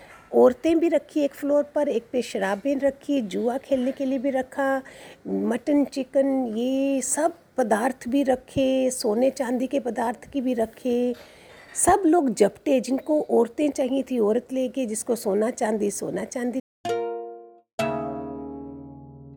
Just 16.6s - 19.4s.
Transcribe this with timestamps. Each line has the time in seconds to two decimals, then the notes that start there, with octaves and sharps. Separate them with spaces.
16.85 F4 A#4
17.79 D#2 C#3 E5